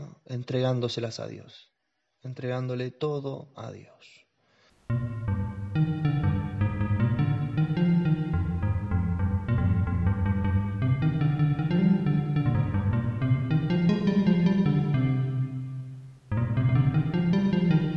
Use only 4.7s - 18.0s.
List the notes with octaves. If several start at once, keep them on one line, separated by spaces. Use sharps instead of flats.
A#2
G2
D#3
D3
G2
G#2
G#2
A#2
D3
D#3
F3
D#3
F2
G#2
F2
G2
A#2
F2
G2
F2
G2
G2
G2
C3
D#3
D3
D3
D#3
F3
G3
D3
D3
A#2
G#2
G2
A#2
C3
D#3
F3
G#3
G3
F3
G3
D3
C3
G#2
A#2
C3
C3
D3
D#3
F3
G3
F3
D#3